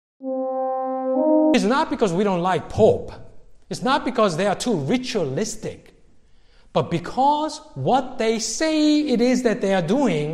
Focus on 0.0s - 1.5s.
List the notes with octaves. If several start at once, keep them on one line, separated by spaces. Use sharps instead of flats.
C4
D#4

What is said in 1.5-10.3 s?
is not because we don't like Pope. It's not because they are too ritualistic but because what they say it is that they are doing